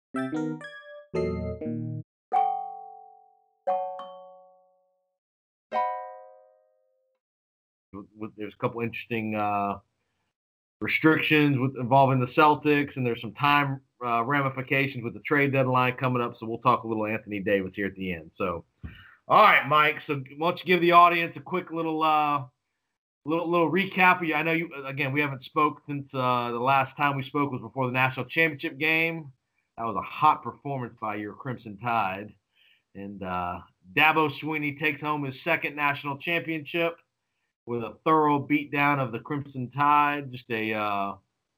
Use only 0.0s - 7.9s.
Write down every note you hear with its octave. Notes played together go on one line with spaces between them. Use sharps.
C3 E5 G5 A6
D#3 B3 A#4
D5 G#6
E2 A#2 F#3 A4 D#5 C7
A#2 D#3
A4 F#5 G5 C#6
C#5 F#5 A5 C#6
C#6
C5 D#5 F#5 B5